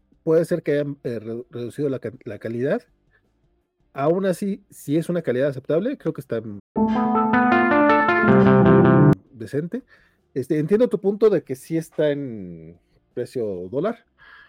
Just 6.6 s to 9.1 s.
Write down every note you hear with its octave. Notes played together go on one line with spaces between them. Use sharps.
A3 A4
B3
A4
B3
F4
D4
A4
F4
A3
C3 G3
C3
E3
C3 F3
C3
D3